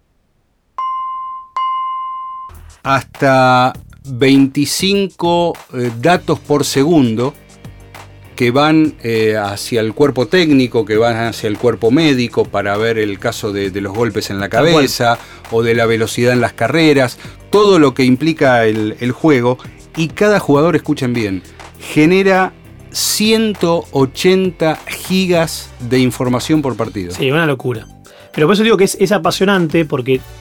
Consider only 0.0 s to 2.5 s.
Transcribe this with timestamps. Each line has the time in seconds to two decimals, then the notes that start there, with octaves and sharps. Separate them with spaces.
0.78 C6
1.56 C6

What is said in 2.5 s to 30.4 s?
hasta 25 eh, datos por segundo que van eh, hacia el cuerpo técnico, que van hacia el cuerpo médico para ver el caso de, los golpes en la cabeza o de la velocidad en las carreras, todo lo que implica el, el juego y cada jugador, escuchen bien, genera 180 gigas de información por partido. Sí, una locura. Pero por eso digo que es, apasionante porque